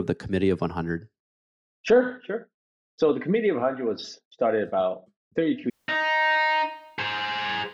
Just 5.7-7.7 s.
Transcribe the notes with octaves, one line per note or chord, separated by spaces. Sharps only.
D#4
G#4 C5